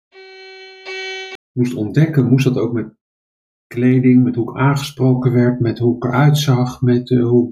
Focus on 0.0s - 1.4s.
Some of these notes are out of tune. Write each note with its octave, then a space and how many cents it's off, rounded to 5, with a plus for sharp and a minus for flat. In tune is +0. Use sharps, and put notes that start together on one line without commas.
F#4 +45
F#4 +45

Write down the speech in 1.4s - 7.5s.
moest ontdekken, moest dat ook met kleding, met hoe ik aangesproken werd, met hoe ik eruit zag, met uh, hoe ik